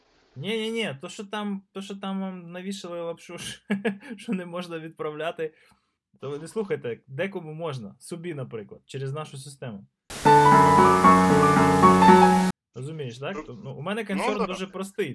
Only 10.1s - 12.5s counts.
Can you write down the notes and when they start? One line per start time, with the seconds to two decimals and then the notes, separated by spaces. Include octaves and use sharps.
10.25 D3 A5
10.45 B5
10.52 F#2
10.65 B5
10.78 F#3
10.85 D6
11.04 F#2 C#6
11.30 D3
11.43 D6
11.56 F#2
11.82 F#3 C#6
12.02 A5
12.08 F#3
12.22 G#5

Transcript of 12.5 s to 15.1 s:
Розумієш, так? Ну, То, ну, у мене концерн да. дуже простий.